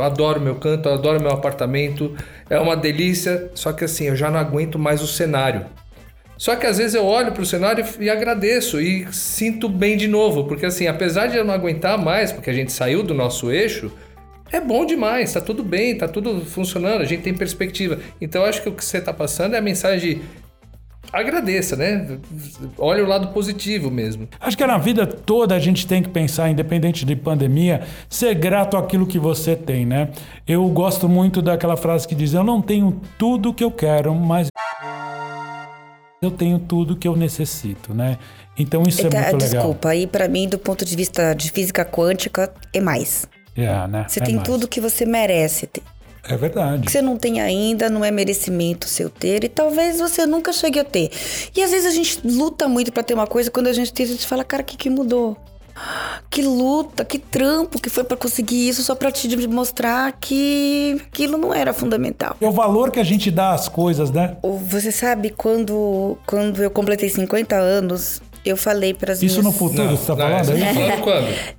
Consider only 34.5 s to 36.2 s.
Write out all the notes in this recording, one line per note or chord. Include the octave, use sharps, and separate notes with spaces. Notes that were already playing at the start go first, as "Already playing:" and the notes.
E5 G5 A5 A#5 C#6 F6
D3 F5 A#5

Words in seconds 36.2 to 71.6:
eu tenho tudo que eu necessito, né? Então isso é muito legal. desculpa, aí pra mim, do ponto de vista de física quântica, é mais. É, né? Você É tem mais. tudo que você merece ter. É verdade. O que você não tem ainda não é merecimento seu ter e talvez você nunca chegue a ter. E às vezes a gente luta muito pra ter uma coisa, quando a gente tem, a gente fala, cara, o que, que mudou? Que luta, que trampo que foi pra conseguir isso só pra te mostrar que aquilo não era fundamental. É o valor que a gente dá às coisas, né? Você sabe, quando, quando eu completei 50 anos, eu falei pras Isso minhas... no futuro, você tá não, falando tá falando quando?